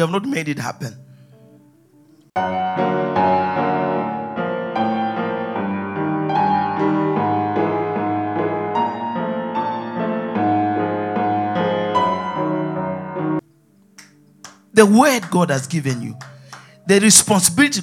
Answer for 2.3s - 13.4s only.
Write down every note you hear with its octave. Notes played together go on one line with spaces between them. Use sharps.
F#2 F#5
D3 F#3 A#3
F#2 G#5
D3 F#3 A#3
A2
F3 A#3
A2 G5
F3 A#3
G2
D#3 G3
G5
G2 G#5
D#3 G3
G#2
E3 G#3
G#2
E3 G#3
A#2 A#5
F3 A3
A#2 A5
F3 A3
G#2
F3 G#3
G#2
F3 G#3
F#2 B5
D#3 F#3
F#2
D#3 F#3